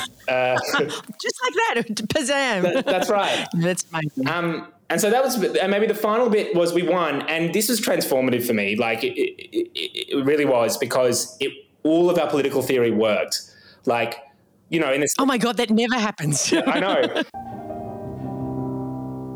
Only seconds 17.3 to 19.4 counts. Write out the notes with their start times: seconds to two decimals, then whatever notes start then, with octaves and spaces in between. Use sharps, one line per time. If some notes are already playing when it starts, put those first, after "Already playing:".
17.34 A#1 G5
17.45 G5
17.51 G#2 G3
17.58 F5
17.70 A#1 D#5
17.86 G#2 G3
18.05 C2
18.23 C3 G3
18.40 C2
18.57 C3 G3